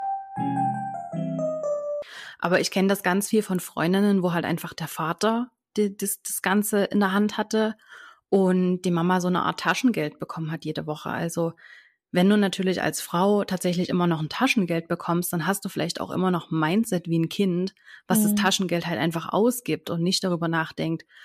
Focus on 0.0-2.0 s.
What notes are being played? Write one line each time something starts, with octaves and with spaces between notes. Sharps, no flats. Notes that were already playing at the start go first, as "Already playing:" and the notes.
Already playing: G5
C3 F3 G#3 C#4 G#5
G5
G5
F5
E3 G3 C4 E5
D#5
D5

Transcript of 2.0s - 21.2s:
Aber ich kenne das ganz viel von Freundinnen, wo halt einfach der Vater die, das, das Ganze in der Hand hatte und die Mama so eine Art Taschengeld bekommen hat jede Woche. Also wenn du natürlich als Frau tatsächlich immer noch ein Taschengeld bekommst, dann hast du vielleicht auch immer noch ein Mindset wie ein Kind, was mhm. das Taschengeld halt einfach ausgibt und nicht darüber nachdenkt,